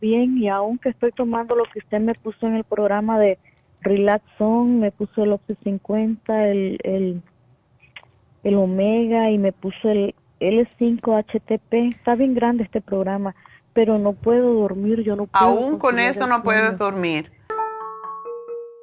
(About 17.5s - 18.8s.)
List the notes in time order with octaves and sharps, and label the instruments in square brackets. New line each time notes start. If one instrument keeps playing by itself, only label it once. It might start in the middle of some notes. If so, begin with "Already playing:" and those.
Already playing: [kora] A4
[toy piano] A5
C#6
C#6
A#4
A#4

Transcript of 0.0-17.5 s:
bien y aunque estoy tomando lo que usted me puso en el programa de Relaxon, me puso el Oxy 50, el, el, el Omega y me puso el L5-HTP. Está bien grande este programa, pero no puedo dormir, yo no puedo. Aún con eso no puedes dormir.